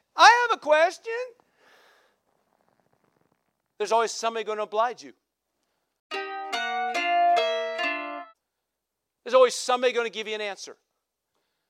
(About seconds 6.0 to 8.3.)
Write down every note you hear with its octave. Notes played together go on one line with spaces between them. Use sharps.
D#4 G4
A#3 F#5
D4 F4 F5
A#3 E5
D4 F4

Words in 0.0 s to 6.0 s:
I have a question. There's always somebody going to oblige you.